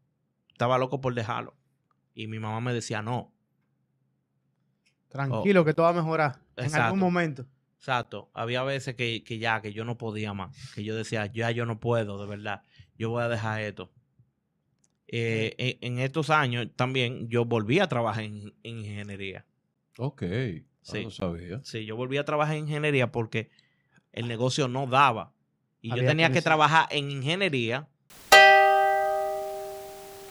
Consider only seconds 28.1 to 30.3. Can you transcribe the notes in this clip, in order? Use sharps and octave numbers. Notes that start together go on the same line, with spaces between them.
G4 D#5